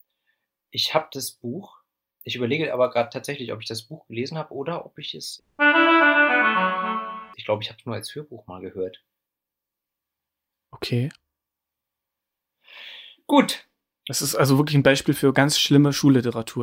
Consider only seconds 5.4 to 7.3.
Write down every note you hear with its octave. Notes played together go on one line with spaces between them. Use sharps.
D4
E4
E4
D4
D4
B3
A3
F#3
A3